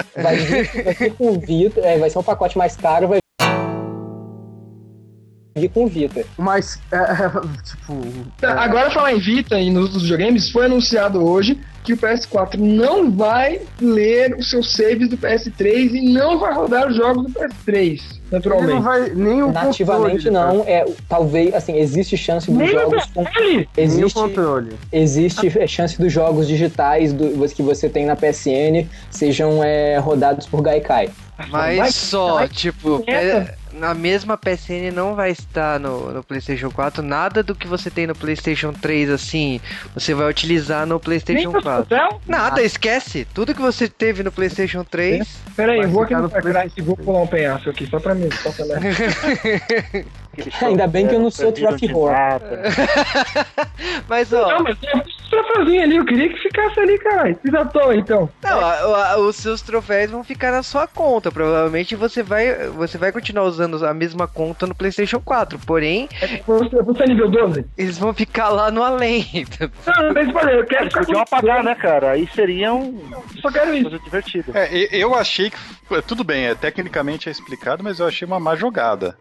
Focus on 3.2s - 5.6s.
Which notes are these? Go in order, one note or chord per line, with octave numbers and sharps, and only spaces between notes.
A2 E3 F#3 A3 G4